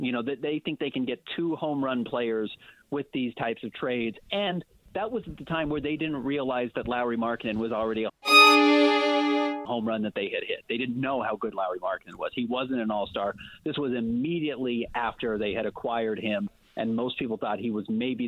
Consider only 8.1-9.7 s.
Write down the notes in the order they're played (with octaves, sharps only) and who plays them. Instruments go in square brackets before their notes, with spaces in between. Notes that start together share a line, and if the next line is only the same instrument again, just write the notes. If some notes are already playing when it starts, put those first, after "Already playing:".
[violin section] D4 G#4 D#6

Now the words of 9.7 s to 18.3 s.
home run that they had hit. They didn't know how good Lauri Markkanen was. He wasn't an all star. This was immediately after they had acquired him, and most people thought he was maybe